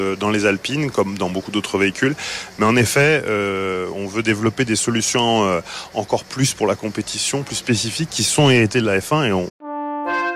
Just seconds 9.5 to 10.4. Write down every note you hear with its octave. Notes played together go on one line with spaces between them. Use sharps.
D4
F4 C5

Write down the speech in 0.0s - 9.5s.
dans les Alpines, comme dans beaucoup d'autres véhicules. Mais en effet, on veut développer des solutions encore plus pour la compétition, plus spécifiques, qui sont héritées de la F1 et on,